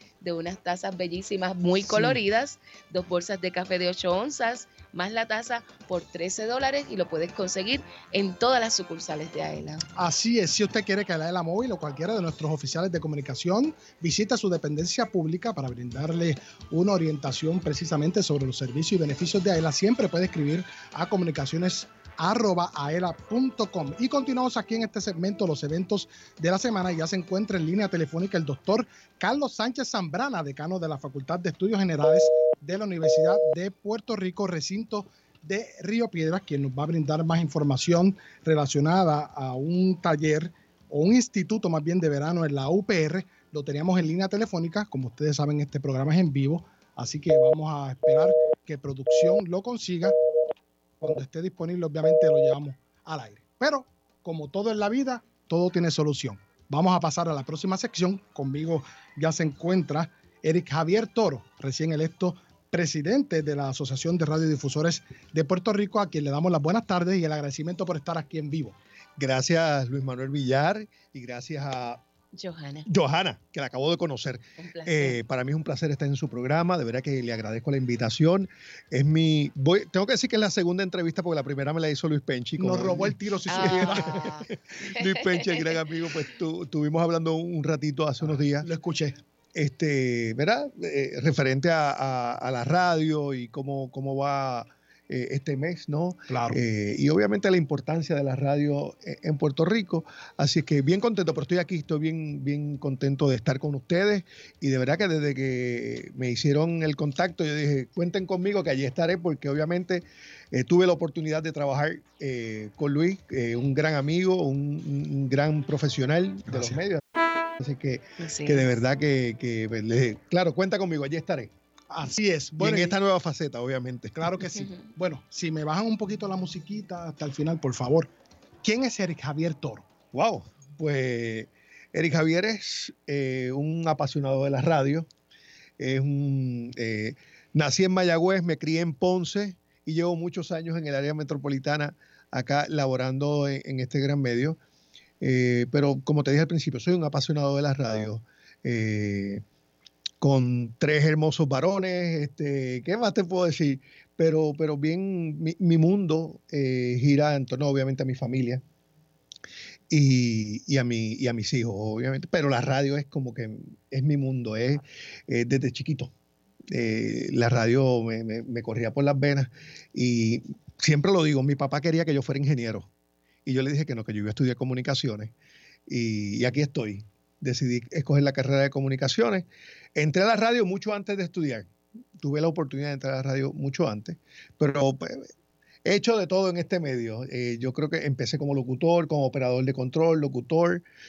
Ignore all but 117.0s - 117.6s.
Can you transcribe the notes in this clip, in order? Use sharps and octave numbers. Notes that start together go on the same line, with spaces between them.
E4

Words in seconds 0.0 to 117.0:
de unas tazas bellísimas, muy coloridas, dos bolsas de café de 8 onzas, más la taza por 13 dólares y lo puedes conseguir en todas las sucursales de AELA. Así es, si usted quiere que AELA Móvil o cualquiera de nuestros oficiales de comunicación visite su dependencia pública para brindarle una orientación precisamente sobre los servicios y beneficios de AELA, siempre puede escribir a comunicaciones arroba aela.com. Y continuamos aquí en este segmento, los eventos de la semana. Ya se encuentra en línea telefónica el doctor Carlos Sánchez Zambrana, decano de la Facultad de Estudios Generales de la Universidad de Puerto Rico, recinto de Río Piedras, quien nos va a brindar más información relacionada a un taller o un instituto más bien de verano en la UPR. Lo teníamos en línea telefónica, como ustedes saben, este programa es en vivo, así que vamos a esperar que producción lo consiga cuando esté disponible, obviamente lo llevamos al aire. Pero, como todo en la vida, todo tiene solución. Vamos a pasar a la próxima sección. Conmigo ya se encuentra Eric Javier Toro, recién electo presidente de la Asociación de Radiodifusores de Puerto Rico, a quien le damos las buenas tardes y el agradecimiento por estar aquí en vivo. Gracias Luis Manuel Villar y gracias a Johanna. Johanna, que la acabo de conocer. Eh, para mí es un placer estar en su programa. De verdad que le agradezco la invitación. Es mi. Voy, tengo que decir que es la segunda entrevista porque la primera me la hizo Luis Penchi. Nos robó el tiro si ah. Luis Penchi, el gran amigo, pues estuvimos hablando un ratito hace unos días. Lo escuché. Este, ¿verdad? Eh, referente a, a, la radio y cómo, cómo va eh, este mes, ¿no? Claro. Eh, y obviamente la importancia de la radio eh, en Puerto Rico. Así que bien contento, pero estoy aquí, estoy bien, bien contento de estar con ustedes. Y de verdad que desde que me hicieron el contacto, yo dije, cuenten conmigo que allí estaré, porque obviamente tuve la oportunidad de trabajar con Luis, un gran amigo, un, gran profesional de los medios.